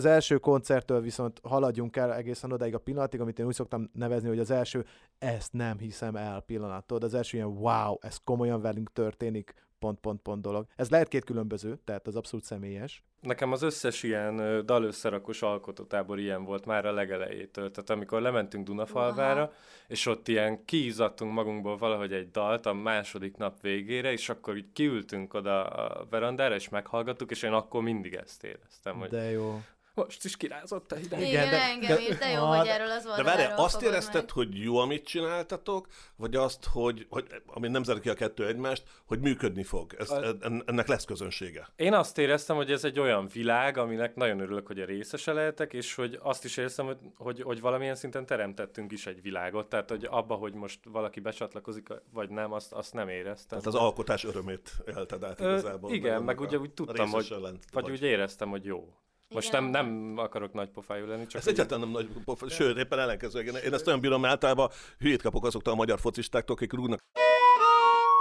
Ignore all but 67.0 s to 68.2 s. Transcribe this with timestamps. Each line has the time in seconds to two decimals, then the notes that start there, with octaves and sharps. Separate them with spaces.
67.17 B4 D#5
67.38 B5
67.59 A#4 D#6
67.80 C#6